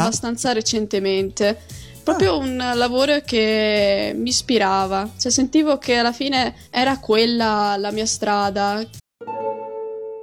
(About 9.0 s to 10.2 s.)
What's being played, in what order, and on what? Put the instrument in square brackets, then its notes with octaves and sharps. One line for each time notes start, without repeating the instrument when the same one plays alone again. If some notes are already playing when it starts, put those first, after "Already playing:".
[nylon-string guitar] A#4
A5
C#5
A4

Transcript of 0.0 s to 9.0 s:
abbastanza recentemente. Proprio un lavoro che mi ispirava, cioè sentivo che alla fine era quella la mia strada.